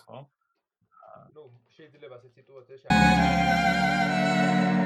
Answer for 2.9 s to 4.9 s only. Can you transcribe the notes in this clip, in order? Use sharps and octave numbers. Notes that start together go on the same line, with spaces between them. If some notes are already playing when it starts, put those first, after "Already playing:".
Already playing: D2 C#3 F3 G#3 B3 F#5 G#5
F5 G5
D3 F#3 A#3
E5 F#5